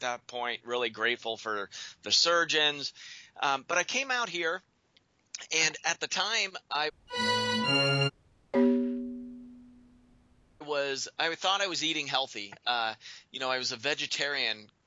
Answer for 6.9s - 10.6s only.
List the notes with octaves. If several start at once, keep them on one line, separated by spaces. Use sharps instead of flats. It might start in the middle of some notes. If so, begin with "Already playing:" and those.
A2 B4 B5 F#6
C#3 F6
B3 G4 C#5